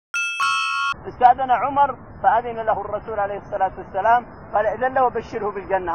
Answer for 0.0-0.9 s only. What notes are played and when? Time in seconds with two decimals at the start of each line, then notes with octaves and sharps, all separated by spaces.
0.14 F6 E7
0.40 C#6 E6 F6